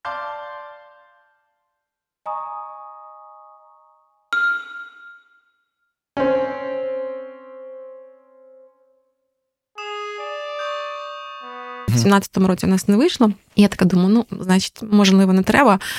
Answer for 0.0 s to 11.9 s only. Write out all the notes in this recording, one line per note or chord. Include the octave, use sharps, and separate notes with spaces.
D5 F5 A5 C6 D6 G6
D#5 G#5 A#5 C#6 D#6
F6
C4 C#4
G#4 D#6 E7
D5
C#6 D#6 G6
B3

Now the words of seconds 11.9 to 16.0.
В 17-му році у нас не вийшло. І я така думаю, ну, значить, можливо, не треба.